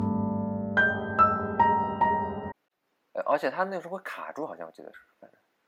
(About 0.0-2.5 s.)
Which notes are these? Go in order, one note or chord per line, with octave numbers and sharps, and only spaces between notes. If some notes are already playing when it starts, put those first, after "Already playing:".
Already playing: G#1 G2 A3
G6
E6
A#5
A#5